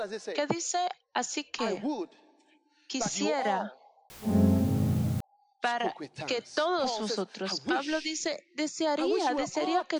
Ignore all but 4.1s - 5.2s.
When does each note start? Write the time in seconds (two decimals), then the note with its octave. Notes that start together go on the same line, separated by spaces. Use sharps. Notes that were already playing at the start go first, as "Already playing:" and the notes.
4.23 F#2 F#3 G#3 A3 C4
4.61 F#1 G#2 B2 D#3